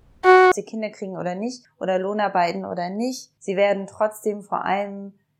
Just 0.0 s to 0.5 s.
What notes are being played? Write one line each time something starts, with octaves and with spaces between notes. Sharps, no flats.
F#4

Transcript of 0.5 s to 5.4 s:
sie Kinder kriegen oder nicht, oder Lohnarbeiten oder nicht, sie werden trotzdem vor allem